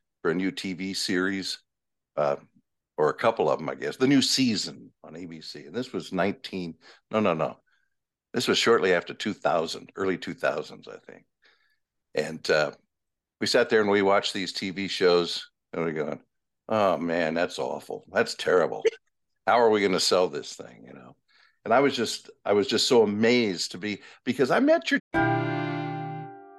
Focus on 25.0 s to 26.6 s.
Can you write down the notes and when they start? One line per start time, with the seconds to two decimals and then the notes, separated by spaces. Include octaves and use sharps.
25.14 B2 D#3 D4 E4 F4 G4 F5 G5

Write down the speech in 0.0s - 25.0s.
for a new TV series uh or a couple of them, I guess. The new season on ABC. And this was 19 No, no, no. This was shortly after 2000, early 2000s, I think. And uh we sat there and we watched these TV shows and we going, oh man, that's awful. That's terrible. How are we going to sell this thing? You know? And I was just, I was just so amazed to be because I met your